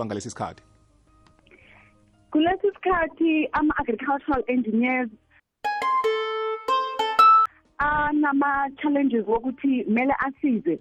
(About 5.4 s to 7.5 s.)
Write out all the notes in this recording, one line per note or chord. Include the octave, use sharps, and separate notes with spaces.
G#5
C6
A4
C5
A4
E6